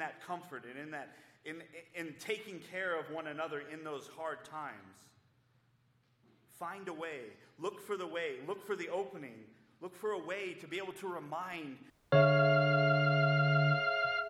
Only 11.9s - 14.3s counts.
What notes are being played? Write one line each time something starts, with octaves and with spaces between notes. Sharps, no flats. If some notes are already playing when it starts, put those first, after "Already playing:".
D3 G#4 C#5 E5 F5